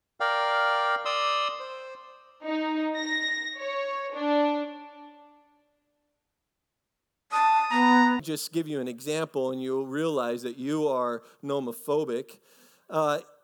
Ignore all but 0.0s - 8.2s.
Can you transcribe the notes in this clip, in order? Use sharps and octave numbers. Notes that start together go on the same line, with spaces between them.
A#4 D5 F5 G5
D5 C6 D#6 E6
C5
D#4
A#6
C#5
D4
A5 D#6
B3 A#5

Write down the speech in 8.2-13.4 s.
just give you an example and you'll realize that you are nomophobic. Uh,